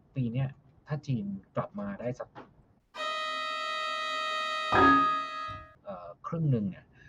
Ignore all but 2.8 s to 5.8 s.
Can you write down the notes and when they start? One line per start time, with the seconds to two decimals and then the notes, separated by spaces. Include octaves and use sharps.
2.95 D#5 E5
4.72 D#6 G#6